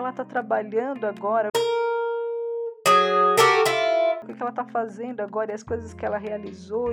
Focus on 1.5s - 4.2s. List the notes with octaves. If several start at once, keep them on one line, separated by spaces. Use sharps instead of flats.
A#4
F#3 G#4
F#4 G4 A4 A#4
E4 F4